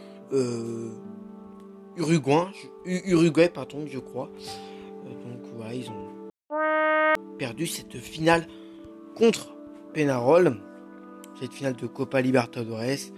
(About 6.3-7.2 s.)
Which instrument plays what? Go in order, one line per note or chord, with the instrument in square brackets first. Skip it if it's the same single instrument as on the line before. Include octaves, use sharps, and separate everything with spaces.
[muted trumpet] D#4